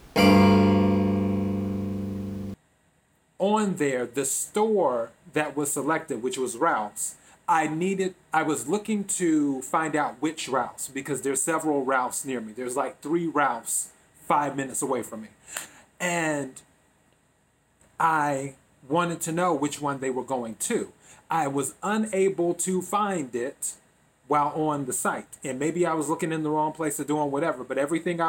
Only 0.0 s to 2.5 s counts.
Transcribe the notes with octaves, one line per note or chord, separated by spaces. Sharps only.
D2 G2 F5 A#5 B5 D6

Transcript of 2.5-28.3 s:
On there, the store that was selected, which was Ralph's, I needed I was looking to find out which Ralph's because there's several Ralph's near me. There's like three Ralph's five minutes away from me. And I wanted to know which one they were going to. I was unable to find it while on the site. And maybe I was looking in the wrong place or doing whatever, but everything I